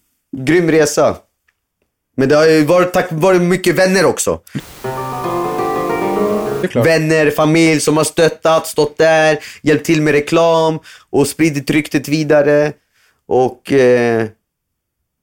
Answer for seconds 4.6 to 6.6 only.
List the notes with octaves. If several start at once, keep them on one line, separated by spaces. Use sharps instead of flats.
C3
D5
B3
F3
D3
G4
F3
A#4
G3
G#2
A3
C#3